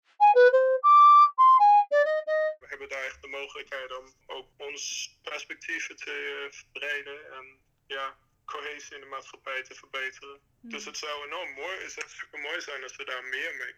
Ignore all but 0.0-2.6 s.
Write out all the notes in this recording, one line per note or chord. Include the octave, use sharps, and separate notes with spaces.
G#5
B4
C5
D6
C6
G#5
D5
D#5
D#5